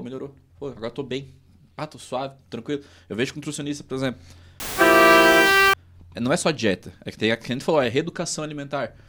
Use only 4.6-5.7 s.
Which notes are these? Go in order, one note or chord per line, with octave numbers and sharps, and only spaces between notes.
F3 A#3 E4 G4